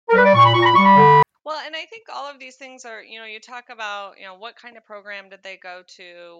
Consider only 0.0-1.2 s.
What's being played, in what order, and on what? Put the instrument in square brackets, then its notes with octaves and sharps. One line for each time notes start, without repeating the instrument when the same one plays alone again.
[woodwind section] A#4
G3 B4
D5
A#2 C#6
B5
A#2 C#6
A#5
B5
G3 C#6
B5
D3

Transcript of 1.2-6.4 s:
Well, and I think all of these things are, you know, you talk about, you know, what kind of program did they go to?